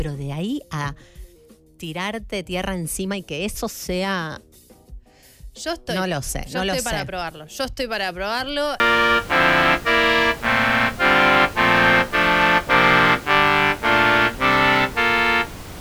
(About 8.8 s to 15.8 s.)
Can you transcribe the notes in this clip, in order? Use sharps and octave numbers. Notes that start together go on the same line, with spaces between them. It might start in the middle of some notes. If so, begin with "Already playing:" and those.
Already playing: A#3 F4 A#4 D5
D3 F3 C4 E4
A#3 E4 A#4 D5
A#2 A3 C4
D3 G3 C4 F4
A#2 F3 A3 C4
F3 A3 D4
C3 F3 A#3 D4
D3 G3 D4
A#2 A3 D4 F4
C3 G3 D4 A4
A#3 F4 A4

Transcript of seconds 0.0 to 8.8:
Pero de ahí a tirarte tierra encima y que eso sea Yo estoy. No lo sé, Yo no lo estoy para sé. probarlo. Yo estoy para probarlo.